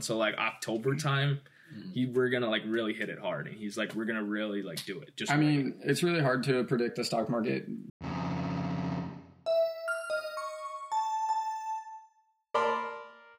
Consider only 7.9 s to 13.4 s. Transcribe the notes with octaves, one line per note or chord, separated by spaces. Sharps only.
F2 C#3
E5
F6
D#5
C#6
A5
A5
A#4 D5 A5 B5 C6